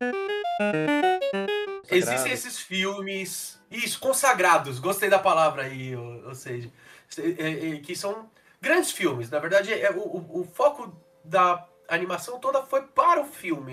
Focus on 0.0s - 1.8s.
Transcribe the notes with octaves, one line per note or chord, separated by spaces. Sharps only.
B3
G4
G#4
F5
G#3
D#3
D4
F#4
C#5
G3
G#4
G4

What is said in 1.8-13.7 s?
Existem esses filmes. Isso, consagrados. Gostei da palavra aí, ou, ou seja. é, é, que são grandes filmes. Na verdade, é, o, o- o foco da animação toda foi para o filme.